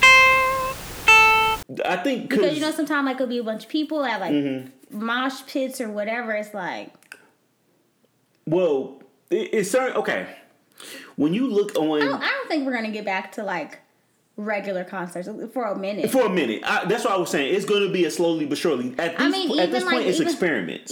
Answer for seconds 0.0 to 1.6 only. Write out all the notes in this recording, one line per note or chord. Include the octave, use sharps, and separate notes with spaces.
C5
A4